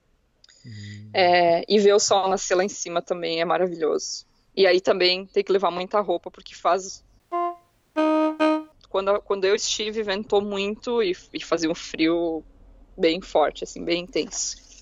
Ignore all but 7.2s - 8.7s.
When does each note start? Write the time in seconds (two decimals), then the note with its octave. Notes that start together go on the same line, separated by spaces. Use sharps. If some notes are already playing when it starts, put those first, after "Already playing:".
7.33 F4
7.97 D#4
8.40 D#4